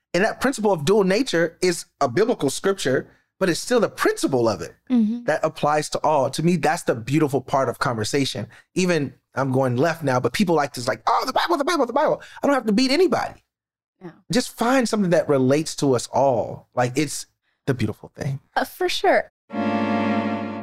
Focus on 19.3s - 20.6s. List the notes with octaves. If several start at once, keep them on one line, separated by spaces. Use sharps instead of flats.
G#2 A3 A#3 C#4 D4 F4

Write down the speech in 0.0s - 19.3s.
and that principle of dual nature is a biblical scripture, but it's still the principle of it Mm-hmm. that applies to all. To me, that's the beautiful part of conversation. Even I'm going left now, but people like to like, oh, the Bible, the Bible, the Bible. I don't have to beat anybody. Yeah. Just find something that relates to us all. Like it's the beautiful thing. Uh, for sure.